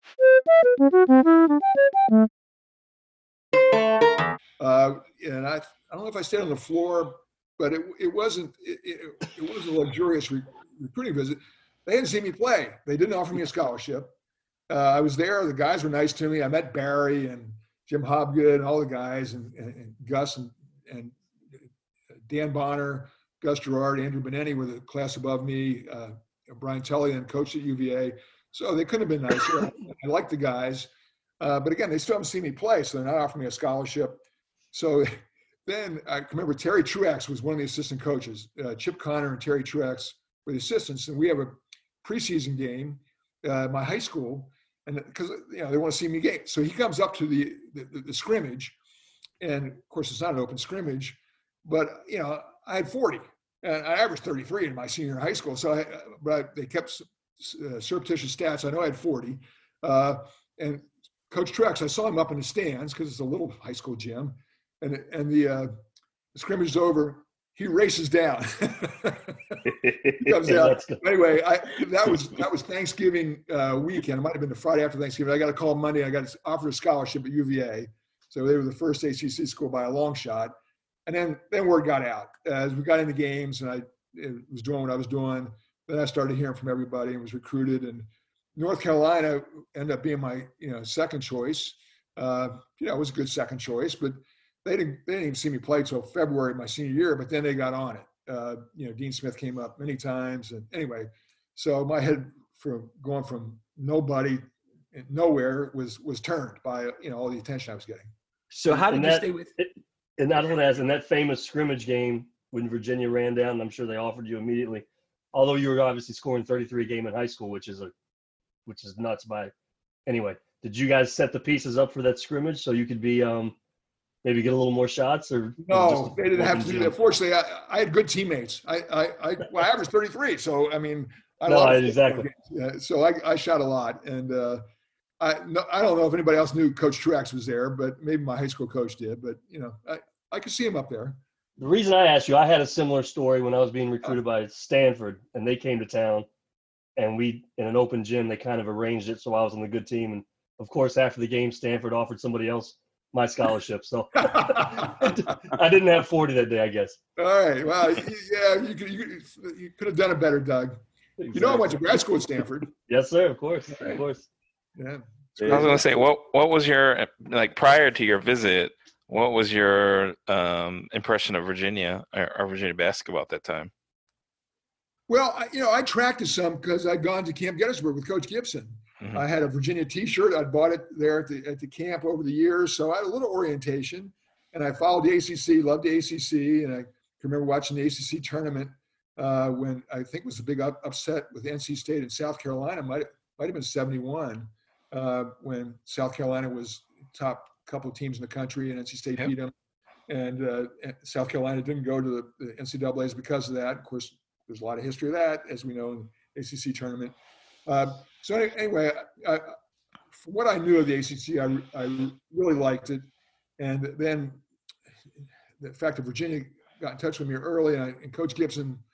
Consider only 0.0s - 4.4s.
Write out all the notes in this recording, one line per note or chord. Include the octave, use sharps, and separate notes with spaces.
C5
E5
B4
C#4
F#4
C4
E4
D4
G5
C#5
G5
A3
C5
A3
A#4
E2